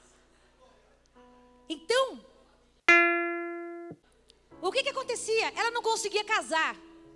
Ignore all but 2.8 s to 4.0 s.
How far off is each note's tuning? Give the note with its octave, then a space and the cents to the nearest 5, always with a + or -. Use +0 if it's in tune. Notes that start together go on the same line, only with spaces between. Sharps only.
F4 -35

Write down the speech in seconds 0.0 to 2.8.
Então,